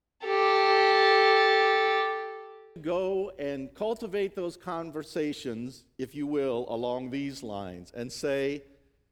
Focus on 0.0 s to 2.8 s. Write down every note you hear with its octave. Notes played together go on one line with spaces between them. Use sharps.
G4 A4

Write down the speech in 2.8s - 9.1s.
go and cultivate those conversations, if you will, along these lines and say,